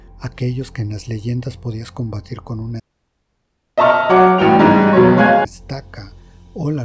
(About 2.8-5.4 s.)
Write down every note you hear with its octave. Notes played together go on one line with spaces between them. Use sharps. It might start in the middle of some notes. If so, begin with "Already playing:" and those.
D#5 E5 A5 A#5 C#6 F6
F#3 C#5 F#5 D6
A1 G2 E3 F#4 G5 F7
G#2 G3 G#3 D#4
F2 B2 F#3 C#5
G#3 C#5 F5 G#5 F#6 G#6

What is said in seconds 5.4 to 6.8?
estaca o la